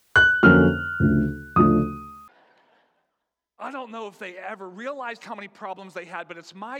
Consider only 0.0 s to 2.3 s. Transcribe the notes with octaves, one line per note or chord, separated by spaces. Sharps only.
F#6
F2 D3 F#3 A#3 C#4 F6
D2 C#3 F3 A3 D4
D2 C#3 F3 A3 D4 D#6